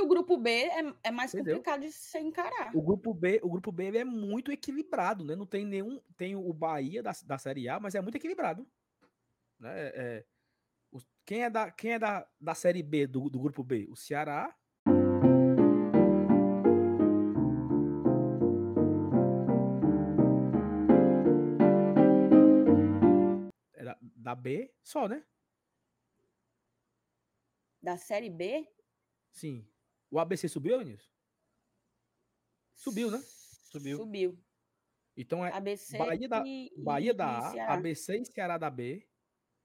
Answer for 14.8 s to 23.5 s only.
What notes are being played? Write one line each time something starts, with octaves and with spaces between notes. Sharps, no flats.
G2 F3 C4
C3 F3 C4
A#2 G#3 D4
F2 D#3 G3 A#3
A#2 G3 D4 F4
G2 F3 A#3 F4 G#4
G#2 F3 G#3 D#4
D2 C3 D#3
D2 D3 F3
C3 D#3 G#3 C4 F4
G2 F3 A#3 F4
G2 D3 F3 A#3 D#4
C3 G3 C4 F4
C3 G3 A#3
D#2 D3 G3
C3 D#3 G3 A#3 D#4
D#2 D#3 G#3
D3 G3 C4 F4 G#4
D3 F3 A#3
D3 G3 D4 F4
D#3 G3 C4 G4
D#3 G#3 C4 D#4
G2 D#3 A#3
A#2 G3 D4 F4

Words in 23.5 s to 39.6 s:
é da, da B, só, né? Da Série B? Sim. O ABC subiu, Vinícius? Subiu, né? Subiu. Subiu. Então é ABC Bahia da, e, Bahia da A, ABC e Ceará da B.